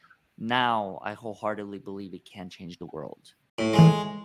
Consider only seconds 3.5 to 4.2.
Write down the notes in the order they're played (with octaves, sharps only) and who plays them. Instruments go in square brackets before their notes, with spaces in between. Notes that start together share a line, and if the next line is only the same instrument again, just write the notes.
[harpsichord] A2
G#3
[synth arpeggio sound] E3